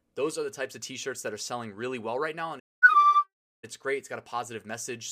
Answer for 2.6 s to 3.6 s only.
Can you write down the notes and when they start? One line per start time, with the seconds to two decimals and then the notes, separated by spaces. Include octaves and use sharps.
2.83 F#6
2.88 D#6
2.94 D6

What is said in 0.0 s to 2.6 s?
Those are the types of t shirts that are selling really well right now, and